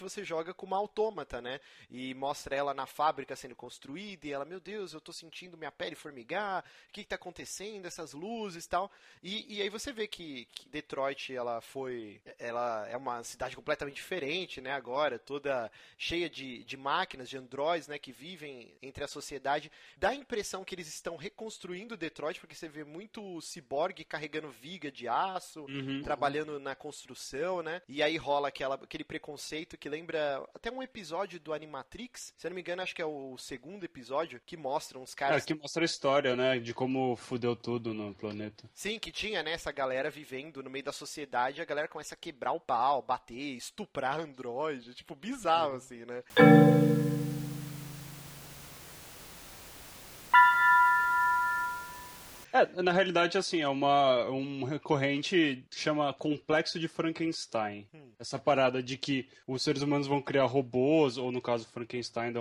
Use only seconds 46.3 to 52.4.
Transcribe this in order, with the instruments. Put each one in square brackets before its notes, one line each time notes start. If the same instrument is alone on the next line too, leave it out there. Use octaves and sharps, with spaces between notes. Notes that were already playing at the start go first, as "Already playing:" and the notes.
[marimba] C#3 E3 A3 D4 A#4 B4
[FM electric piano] B5 F6 A6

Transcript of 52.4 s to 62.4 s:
É, na realidade, assim, é uma, um recorrente que chama complexo de Frankenstein. Essa parada de que os seres humanos vão criar robôs, ou no caso Frankenstein, da